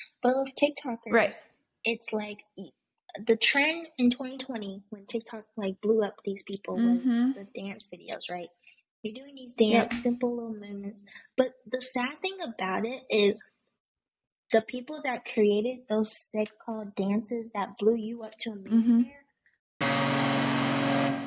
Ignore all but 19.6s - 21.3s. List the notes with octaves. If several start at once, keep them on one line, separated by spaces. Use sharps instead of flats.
A#2 C#3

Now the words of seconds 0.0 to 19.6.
But with TikTokers Right. it's like the trend in 2020 when TikTok like blew up these people Mhm. was the dance videos, right? You're doing these dance Yep. simple little movements. But the sad thing about it is the people that created those sick called dances that blew you up to a Mhm. millionaire